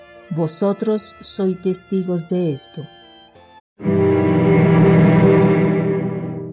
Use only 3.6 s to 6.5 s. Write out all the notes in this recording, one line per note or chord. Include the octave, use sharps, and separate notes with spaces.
G2 B2 D#3 E3 F#3 G3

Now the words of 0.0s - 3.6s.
Vosotros sois testigos de esto.